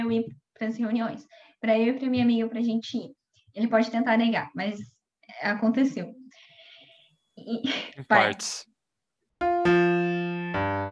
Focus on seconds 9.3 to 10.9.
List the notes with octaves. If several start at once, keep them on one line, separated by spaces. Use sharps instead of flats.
F4
F3
G2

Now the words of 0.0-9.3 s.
eu ir para as reuniões, para eu e para minha amiga, para a gente ir. Ele pode tentar negar, mas aconteceu. E- Em partes.